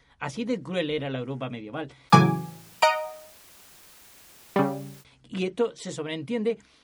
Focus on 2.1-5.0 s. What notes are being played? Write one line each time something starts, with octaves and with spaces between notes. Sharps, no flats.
A2 C#3 E3 F#3 G#5 D6
D#5 F#5 A#5 D7
C#3 G3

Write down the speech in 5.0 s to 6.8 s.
Y esto se sobreentiende